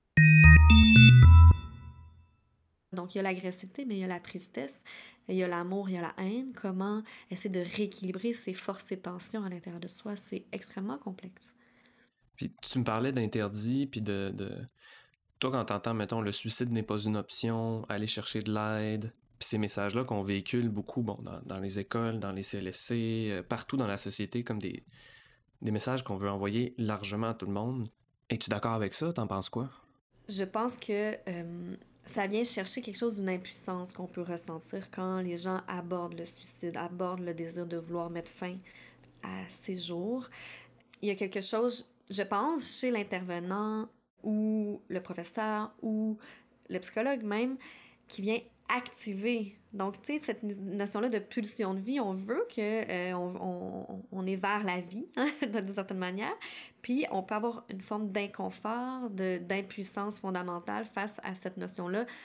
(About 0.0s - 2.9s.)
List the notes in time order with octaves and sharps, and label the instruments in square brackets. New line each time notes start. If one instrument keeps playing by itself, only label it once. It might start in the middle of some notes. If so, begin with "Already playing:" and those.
[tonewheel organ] D#3
D#2
A3
B2
E2